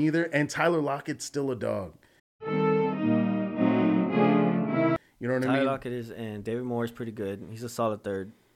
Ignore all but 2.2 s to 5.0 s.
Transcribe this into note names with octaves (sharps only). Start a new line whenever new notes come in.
D#3 G3 C4 A4
A#2 G3 A#3 D#4
A#2 F#3 A3 C4 D#4
C#3 F3 A3 D4 G#4
C3 D#3 E4